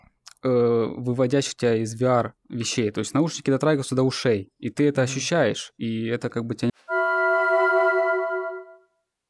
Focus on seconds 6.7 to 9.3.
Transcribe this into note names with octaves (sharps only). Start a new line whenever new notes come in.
F#4 E5 B5 F6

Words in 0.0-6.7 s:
э, выводящих тебя из VR вещей. То есть наушники дотрагиваются до ушей, и ты это ощущаешь, и это как бы тебя